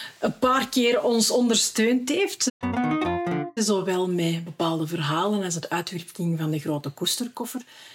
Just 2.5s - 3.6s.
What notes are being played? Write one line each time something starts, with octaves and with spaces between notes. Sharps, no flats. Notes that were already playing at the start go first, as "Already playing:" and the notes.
F#2 B3
A#3
B3
D#3
D#4
F#4
F2 F4
D3 F3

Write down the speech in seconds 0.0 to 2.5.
een paar keer ons ondersteund heeft.